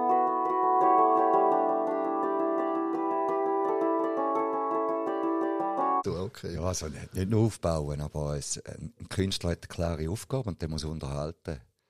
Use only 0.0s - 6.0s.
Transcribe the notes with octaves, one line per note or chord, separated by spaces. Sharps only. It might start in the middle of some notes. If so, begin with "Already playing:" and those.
Already playing: B3 E4 A4
F#4 B4
B3
F#4 B4
A3
E4 G4 C#5
A3
E4 G4 C#5
G3
D4 G4
G3
D4 G4
E4
G4 D5
E4
G4 D5
E4
G4 B4
E4
G4 B4
E4
A4 D5
E4
A4 D5
C#4
E4 A4
C#4
E4 A4
E4
G4 D5
E4
G4 D5
G3
C#4 F#4 C#5